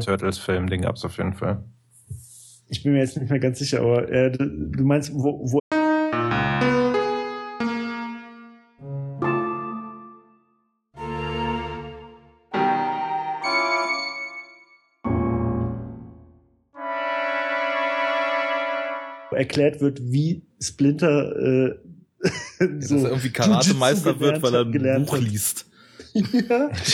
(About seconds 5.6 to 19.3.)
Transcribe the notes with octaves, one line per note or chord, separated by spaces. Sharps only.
D#4
A#2
C#2
B3
G#4
A#3
C#3
A3 F4 A5 D6 D#6
D2 A#3 F4 A4 A#5
B2 D#3 G3 G5 A#5
C#4 E4 F4 D6 C#7
E1 A1 A#2 C#6
C#4 D4 E5 B5 C#6